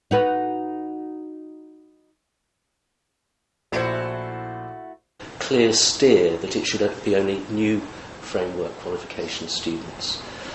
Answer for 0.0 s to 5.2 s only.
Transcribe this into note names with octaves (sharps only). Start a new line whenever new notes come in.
D#4 F#4 B4
A#1 A3 E4 F#4 C5